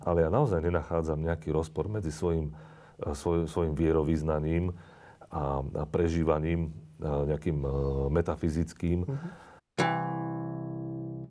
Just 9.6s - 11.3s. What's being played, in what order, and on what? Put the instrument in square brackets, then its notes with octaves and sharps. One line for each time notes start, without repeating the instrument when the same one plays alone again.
[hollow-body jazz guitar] C2 E3